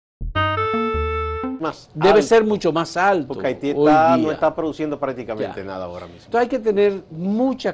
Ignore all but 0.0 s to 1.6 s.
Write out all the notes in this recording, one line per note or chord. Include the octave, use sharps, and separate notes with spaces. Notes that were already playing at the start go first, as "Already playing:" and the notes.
E1
G2 D#4
A4
A#3
D#2
C4